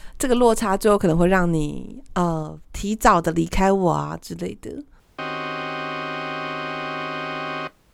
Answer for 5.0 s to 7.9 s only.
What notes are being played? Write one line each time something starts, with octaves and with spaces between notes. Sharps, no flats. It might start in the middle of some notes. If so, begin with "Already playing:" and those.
D#3 C4 C#4 F#4 G4 D#5